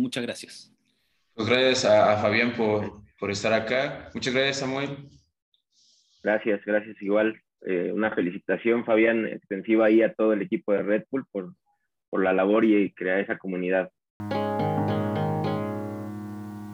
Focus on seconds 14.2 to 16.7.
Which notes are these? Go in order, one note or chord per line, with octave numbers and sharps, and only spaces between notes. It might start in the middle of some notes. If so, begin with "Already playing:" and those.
Already playing: G#2
G#3 C#4
G#2 D#3
G#2
A#2 G#3 C#4
D#3
G#3 C#4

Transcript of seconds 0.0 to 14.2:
Muchas gracias. Pues gracias a, Fabián por, por, estar acá. Muchas gracias, Samuel. Gracias, gracias. Igual, eh, una felicitación, Fabián, extensiva ahí a todo el equipo de Red Bull por, por la labor y crear esa comunidad